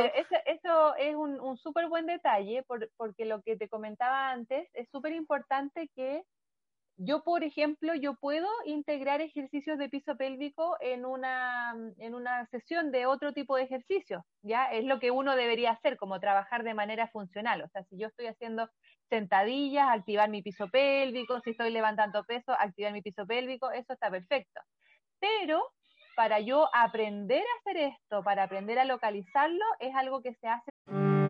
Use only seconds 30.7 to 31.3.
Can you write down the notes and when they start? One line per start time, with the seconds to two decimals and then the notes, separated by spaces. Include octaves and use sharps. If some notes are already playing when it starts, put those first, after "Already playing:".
30.91 D3 G3